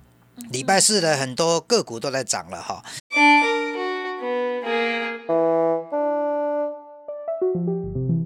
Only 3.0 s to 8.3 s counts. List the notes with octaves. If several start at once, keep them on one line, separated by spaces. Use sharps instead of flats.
D4 D6
A#4
F#4
B3
A#3 G#4
E3
D4
D5
E5
F#4
F3
G4
G1
C3
E3